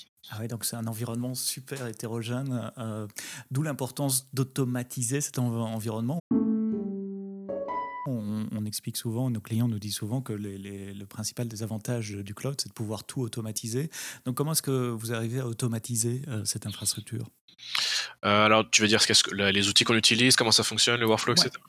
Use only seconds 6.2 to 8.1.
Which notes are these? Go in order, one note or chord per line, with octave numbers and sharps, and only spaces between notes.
A3
G3
C#5
B5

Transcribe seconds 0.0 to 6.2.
Ah oui, donc c'est un environnement super hétérogène, euh, d'où l'importance d'automatiser cet environnement.